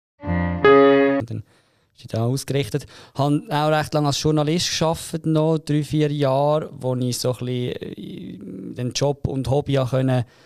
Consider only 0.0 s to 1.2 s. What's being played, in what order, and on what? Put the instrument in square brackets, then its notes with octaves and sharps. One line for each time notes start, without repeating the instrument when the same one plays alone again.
[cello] F2 D4
[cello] C#3 C#4 [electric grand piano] G#4